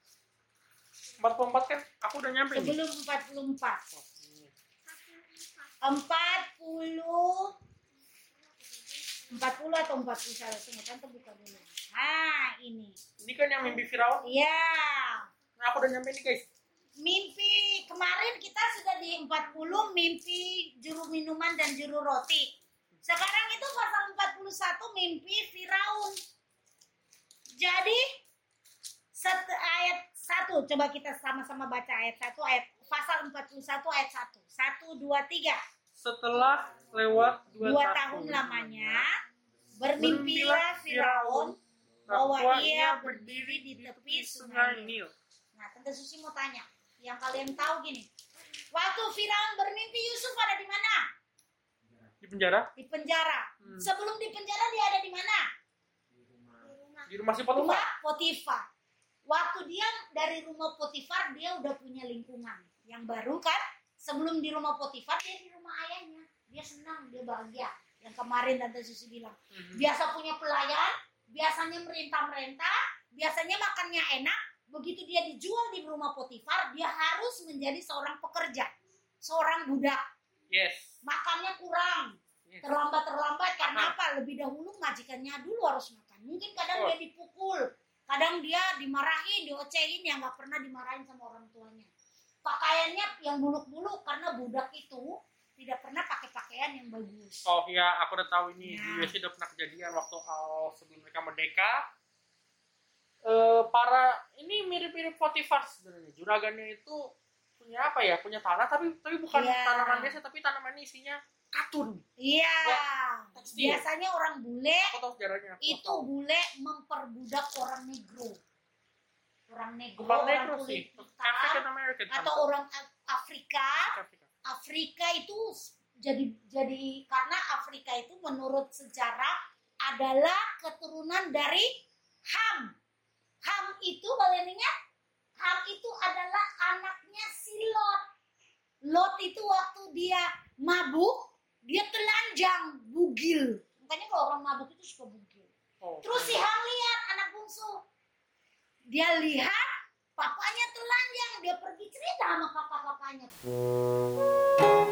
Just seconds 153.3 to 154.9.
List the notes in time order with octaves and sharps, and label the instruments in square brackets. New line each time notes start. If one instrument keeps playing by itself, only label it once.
[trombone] B2
C#5
[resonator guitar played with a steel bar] E2 D4 G#4